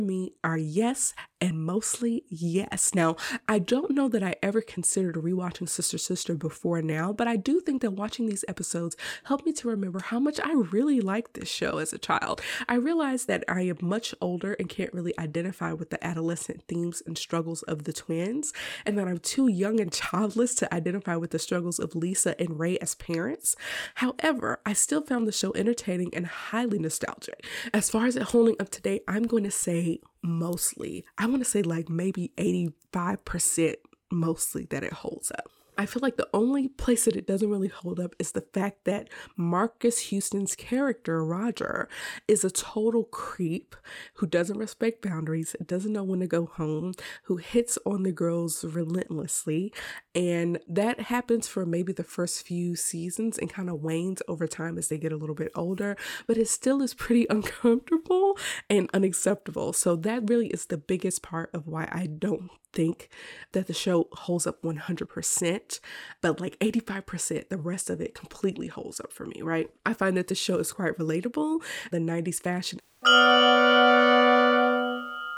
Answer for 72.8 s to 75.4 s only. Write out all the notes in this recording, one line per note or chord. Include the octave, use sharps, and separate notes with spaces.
B3 C#5 D5 F#5 D#6 F6 F#7